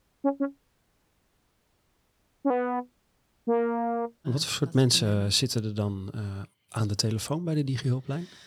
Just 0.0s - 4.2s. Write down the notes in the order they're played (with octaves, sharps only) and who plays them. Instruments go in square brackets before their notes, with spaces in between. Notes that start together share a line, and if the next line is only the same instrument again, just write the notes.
[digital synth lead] C#4
C#4
C#4
B3
A#3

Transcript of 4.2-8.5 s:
Wat voor soort mensen zitten er dan aan de telefoon bij de digihulplijn?